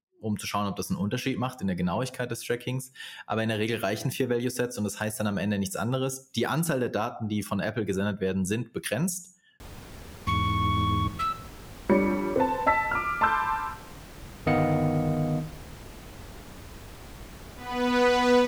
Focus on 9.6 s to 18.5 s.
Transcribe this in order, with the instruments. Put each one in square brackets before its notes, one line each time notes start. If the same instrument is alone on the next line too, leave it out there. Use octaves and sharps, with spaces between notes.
[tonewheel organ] E2 G#2 [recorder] C#6
[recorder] E6
[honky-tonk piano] F2 G3 D4 C#5 C#7
C4 B4 A5
D#5 A5 E6 B6
D6 F6
A5 B5 C6 D6 E6 G6
[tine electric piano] G1 D#3 B3 D#5 F5 C#7
[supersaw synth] B3 B4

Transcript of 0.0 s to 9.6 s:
um zu schauen, ob das einen Unterschied macht in der Genauigkeit des Trackings. Aber in der Regel reichen vier Value Sets und das heißt dann am Ende nichts anderes. Die Anzahl der Daten, die von Apple gesendet werden, sind begrenzt.